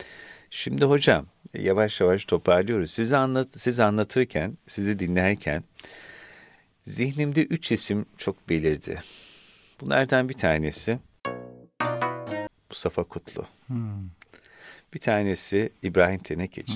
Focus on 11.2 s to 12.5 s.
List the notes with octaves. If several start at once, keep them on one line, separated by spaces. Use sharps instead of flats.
B1 C#5
B2 D4 D#4 F4 F#4 D5
B3 E4 F#4
G#2 D#4